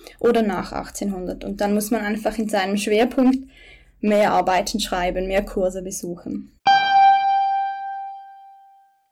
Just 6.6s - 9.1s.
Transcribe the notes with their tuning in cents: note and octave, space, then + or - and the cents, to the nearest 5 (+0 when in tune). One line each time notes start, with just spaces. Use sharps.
G5 +5